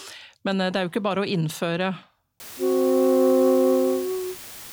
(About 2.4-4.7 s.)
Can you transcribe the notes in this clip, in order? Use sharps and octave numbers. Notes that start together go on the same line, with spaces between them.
C4 F#4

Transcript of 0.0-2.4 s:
men det er jo ikke bare å innføre